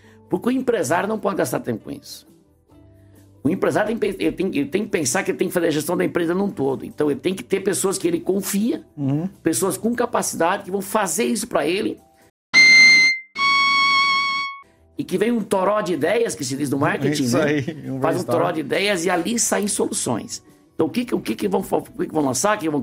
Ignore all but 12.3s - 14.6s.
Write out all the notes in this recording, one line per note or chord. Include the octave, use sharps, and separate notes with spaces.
C7
C#6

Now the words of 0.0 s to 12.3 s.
porque o empresário não pode gastar tempo com isso. O empresário tem, ele tem, ele tem, que pensar que ele tem que fazer a gestão da empresa num todo. Então ele tem que ter pessoas que ele confia, uhum. pessoas com capacidade que vão fazer isso para ele